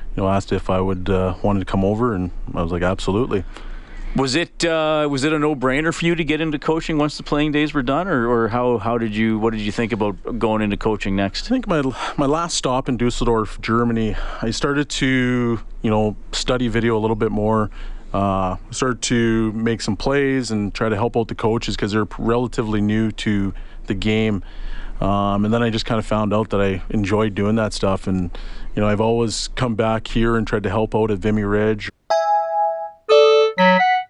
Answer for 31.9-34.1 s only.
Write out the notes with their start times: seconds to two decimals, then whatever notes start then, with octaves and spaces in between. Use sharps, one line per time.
32.10 E5 G#5
33.09 A4 D5 D#6
33.58 F#3 B6
33.79 F#5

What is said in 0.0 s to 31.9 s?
you know asked if I would uh, wanted to come over, and I was like, absolutely. Was it uh, was it a no brainer for you to get into coaching once the playing days were done, or, or how how did you what did you think about going into coaching next? I think my my last stop in Dusseldorf, Germany, I started to you know study video a little bit more. Uh, started to make some plays and try to help out the coaches because they're relatively new to the game. Um, and then I just kind of found out that I enjoyed doing that stuff. And, you know, I've always come back here and tried to help out at Vimy Ridge